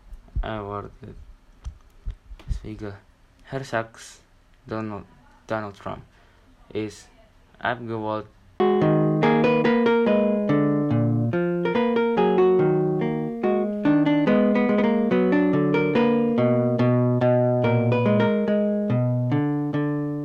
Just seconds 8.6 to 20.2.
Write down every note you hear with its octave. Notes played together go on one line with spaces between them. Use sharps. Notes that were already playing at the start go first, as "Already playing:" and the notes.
Already playing: G#3 F#4
D#3
A#3 G#4
B4
A#3 B4
A#4
G#3 B4
D3
A#2
F3
A#4
A#3 B4
A#4
F#3 G#4
F#4
D#3
A#3
G#3 F#4
D#3 D4
D4
G#3 B3
B3
G#3
B3
A#3
F#3 B3
D4
D3
A#4
A#3 B4
B2
B2
B2
A#2 A#4
B4
G#3
A#4
G#3
B2
D3
D3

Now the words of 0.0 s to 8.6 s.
erwartet. Spiegel. Herr Sachs, Donald, Donald Trump ist abgewollt.